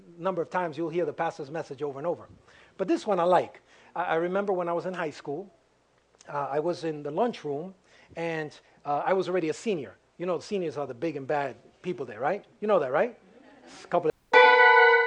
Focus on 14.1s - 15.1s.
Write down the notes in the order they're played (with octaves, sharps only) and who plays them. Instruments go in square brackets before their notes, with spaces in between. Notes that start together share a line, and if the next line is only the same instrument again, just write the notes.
[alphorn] A#4 [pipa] B4 [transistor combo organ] F#5 B5 [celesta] A5 B6 D7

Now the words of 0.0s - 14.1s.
number of times, you'll hear the pastor's message over and over. But this one I like. I, I remember when I was in high school, uh, I was in the lunchroom, and uh, I was already a senior. You know, seniors are the big and bad people there, right? You know that, right? A couple